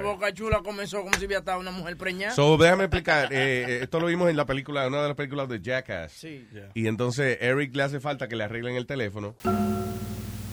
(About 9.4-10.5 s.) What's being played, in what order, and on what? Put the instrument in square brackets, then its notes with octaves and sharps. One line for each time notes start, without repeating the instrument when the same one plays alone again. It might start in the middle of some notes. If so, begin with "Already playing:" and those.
[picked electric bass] A#1 G2 A3 [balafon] G#3 F#4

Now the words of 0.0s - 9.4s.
Boca Chula comenzó como si hubiera estado una mujer preñada. So, déjame explicar. eh, eh, esto lo vimos en la película, una de las películas de Jackass. sí. Yeah. Y entonces Eric le hace falta que le arreglen el teléfono.